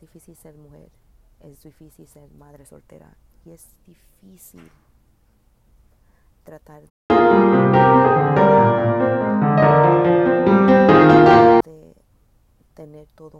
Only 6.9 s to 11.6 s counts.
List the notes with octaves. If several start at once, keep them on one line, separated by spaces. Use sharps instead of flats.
A#3 F4 G#4
G3
C3
C4 G4 A#4
C4
G#4 C5
D3
G3 A#4 D5
A#2
A#2
C4
G#3
D3
D#5
D3 A#4 D5
F3
F3
C4
G3
C4
D#3 F4 G#4
A#3 F4
G4
A#3 F4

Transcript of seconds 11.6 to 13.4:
de tener todo